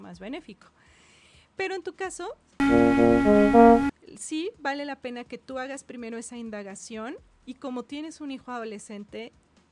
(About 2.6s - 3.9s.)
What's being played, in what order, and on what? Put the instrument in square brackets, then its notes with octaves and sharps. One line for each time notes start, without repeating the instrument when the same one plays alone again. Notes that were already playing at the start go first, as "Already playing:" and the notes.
Already playing: [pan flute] C#4
[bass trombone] A#2
A#2
G#3
A#3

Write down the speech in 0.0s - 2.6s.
más benéfico. Pero en tu caso,